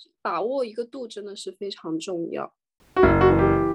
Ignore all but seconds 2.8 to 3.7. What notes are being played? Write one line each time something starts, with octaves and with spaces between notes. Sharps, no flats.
F#4
F#1 E4
F#4
E3
G4